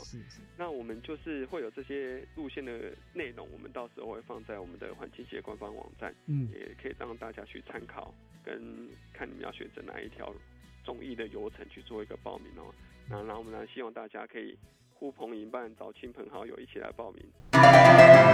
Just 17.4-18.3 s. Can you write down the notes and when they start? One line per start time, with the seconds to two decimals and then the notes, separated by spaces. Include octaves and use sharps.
17.53 C3 E3
17.63 D5 F5
17.73 E5 G5
17.85 C3 F3
17.98 C5 E5
18.14 A2 G3